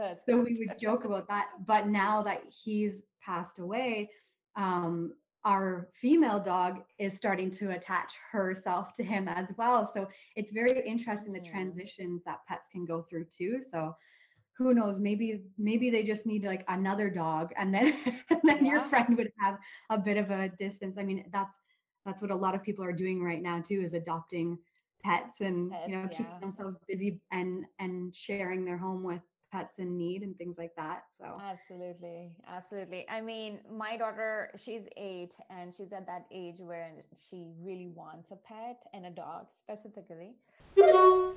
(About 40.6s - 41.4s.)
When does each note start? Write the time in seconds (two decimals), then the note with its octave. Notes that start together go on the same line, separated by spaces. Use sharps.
40.77 G4
40.82 F5
40.87 D#5
40.92 F#4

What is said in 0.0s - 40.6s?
so we would joke about that. But now that he's passed away, um, our female dog is starting to attach herself to him as well. So it's very interesting the mm. transitions that pets can go through too. So who knows, maybe maybe they just need like another dog and then and then yeah. your friend would have a bit of a distance. I mean, that's that's what a lot of people are doing right now too is adopting pets and pets, you know yeah. keeping themselves busy and and sharing their home with pets in need and things like that. So absolutely, absolutely. I mean, my daughter, she's eight and she's at that age where she really wants a pet and a dog specifically.